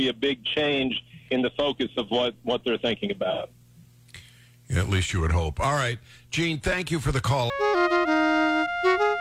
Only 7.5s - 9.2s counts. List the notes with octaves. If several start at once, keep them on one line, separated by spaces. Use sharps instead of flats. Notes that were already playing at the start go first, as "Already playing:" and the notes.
Already playing: C#5
G#4
F4 D#5
F4
D#4 F5
F5
F#4
G#4